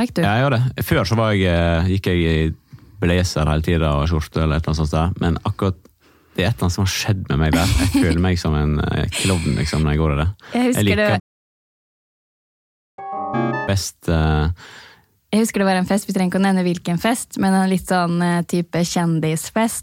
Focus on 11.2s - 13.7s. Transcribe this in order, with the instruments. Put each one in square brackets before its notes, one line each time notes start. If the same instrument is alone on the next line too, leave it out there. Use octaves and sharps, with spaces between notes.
[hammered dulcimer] G4 C#5 C#6
G2 G#3
[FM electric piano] C3 E4 F4 [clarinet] A#3 [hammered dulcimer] G#4
[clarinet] A5 [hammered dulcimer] B5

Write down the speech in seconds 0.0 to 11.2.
back, du. Ja, jeg gjør det. Før så var jeg, eh, gikk jeg i blazer hele tida og skjorte eller et eller annet sånt. Men akkurat det er et eller annet som har skjedd med meg der. Jeg føler meg som en eh, klovn liksom, når jeg går i det. Jeg Jeg liker det-